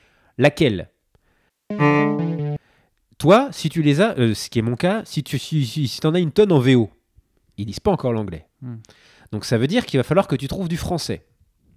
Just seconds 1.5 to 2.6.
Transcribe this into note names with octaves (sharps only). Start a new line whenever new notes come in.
G#3
D3 F3
G#3
E3
D3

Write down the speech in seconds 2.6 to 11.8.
Toi, si tu les as, euh, ce qui est mon cas, si tu si, si, si en as une tonne en VO, ils lisent pas encore l'anglais. Hmm. Donc ça veut dire qu'il va falloir que tu trouves du français.